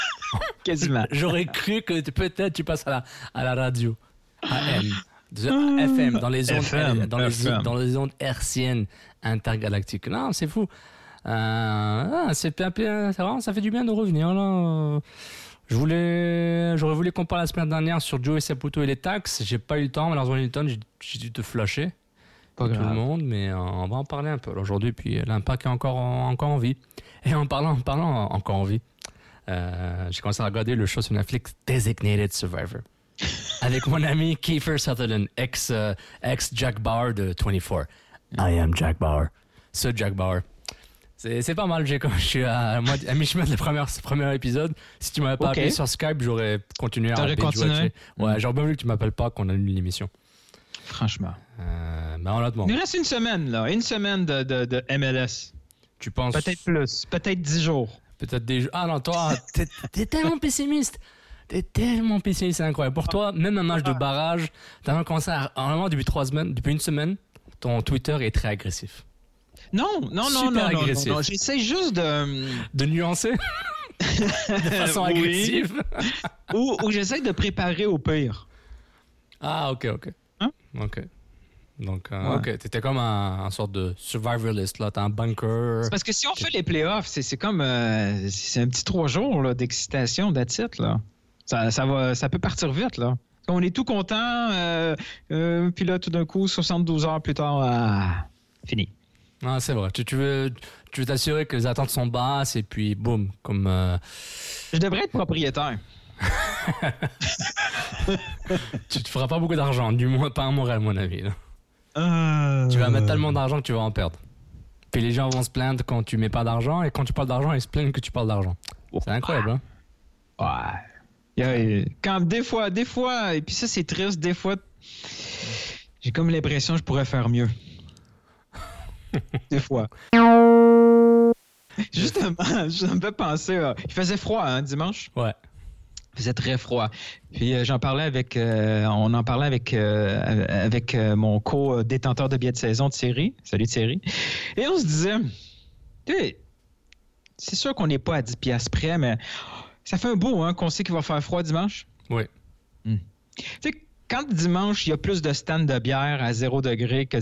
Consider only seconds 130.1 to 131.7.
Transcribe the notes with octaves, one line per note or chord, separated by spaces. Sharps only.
A#3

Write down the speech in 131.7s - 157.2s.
Justement, ça me fait penser. à- il faisait froid, hein, dimanche? Ouais. Faisait très froid. Puis euh, j'en parlais avec, euh, on en parlait avec euh, avec mon co-détenteur de billets de saison Thierry. Salut Thierry. Et on se disait, c'est sûr qu'on n'est pas à 10 piastres près, mais ça fait un beau hein, qu'on sait qu'il va faire froid dimanche. Oui. Tu sais, quand dimanche, il y a plus de stands de bière à 0 degré que de